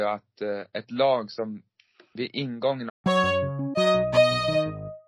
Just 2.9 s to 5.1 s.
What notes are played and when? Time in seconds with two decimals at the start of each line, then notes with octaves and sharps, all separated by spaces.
3.06 F#3 C#5
3.23 F#2
3.42 C#3
3.59 C#4
3.77 F#3 D#5
3.94 B1
4.13 B2 D#5
4.31 B1
4.48 D#3
4.66 G#1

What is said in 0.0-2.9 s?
att eh, ett lag som vid ingången